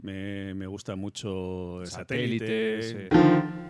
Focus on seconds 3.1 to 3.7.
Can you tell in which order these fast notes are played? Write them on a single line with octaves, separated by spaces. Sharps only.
D#3 F3 D3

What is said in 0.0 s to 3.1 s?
me, me gusta mucho Satélite, Satélite, sí.